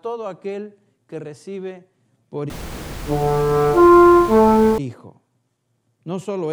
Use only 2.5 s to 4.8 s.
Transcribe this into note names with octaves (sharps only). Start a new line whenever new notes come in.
D3
F4
A3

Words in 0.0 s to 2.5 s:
todo aquel que recibe por